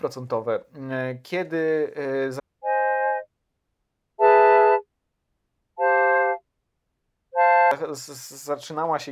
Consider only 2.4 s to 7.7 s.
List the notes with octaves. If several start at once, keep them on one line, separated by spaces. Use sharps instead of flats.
C5 D#5 G#5
G#4 B4 E5 A5
G4 C5 F5 A5
C5 F5 A5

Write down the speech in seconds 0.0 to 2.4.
procentowe. Kiedy